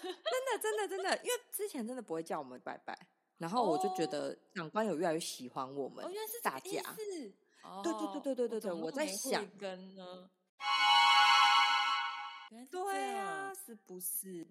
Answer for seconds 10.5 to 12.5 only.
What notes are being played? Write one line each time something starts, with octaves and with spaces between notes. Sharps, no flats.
G#5 A#5 C6 C#6 E6 F#6